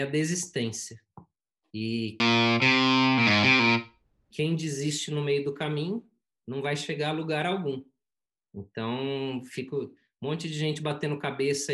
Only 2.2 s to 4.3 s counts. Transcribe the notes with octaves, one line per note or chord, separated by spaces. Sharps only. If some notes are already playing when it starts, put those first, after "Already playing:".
Already playing: A#2
C3
A#2
G#2
C3
A#2